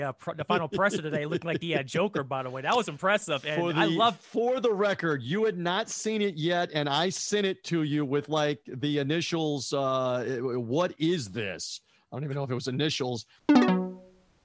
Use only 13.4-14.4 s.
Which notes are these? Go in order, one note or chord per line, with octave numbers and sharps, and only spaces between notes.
D4
B3
F#4
F#3